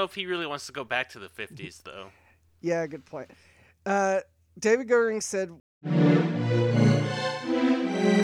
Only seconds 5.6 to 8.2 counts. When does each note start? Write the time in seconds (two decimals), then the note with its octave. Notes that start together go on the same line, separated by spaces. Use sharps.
5.81 D3 E3 F#3 A#3 D4
6.32 A#2 B4
6.66 A#2 D3 G#3 C#5 F#6 C7
6.97 C5 F#5 A5 C6
7.40 B3 C4 E4
7.80 F#3 G#3 G5 B6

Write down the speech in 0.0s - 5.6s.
if he really wants to go back to the 50s, though. Yeah, good point. Uh, David Goehring said,